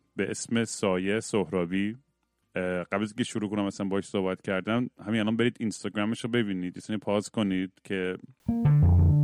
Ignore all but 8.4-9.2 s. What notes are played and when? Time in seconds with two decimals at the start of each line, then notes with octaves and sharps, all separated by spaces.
8.49 A#3
8.65 D3
8.82 F2
8.98 D3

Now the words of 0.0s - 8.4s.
به اسم سایه سهرابی. قبل از که شروع کنم مثلا باش صحبت کردم همین الان برید اینستاگرامش رو ببینید. یه پاز کنید که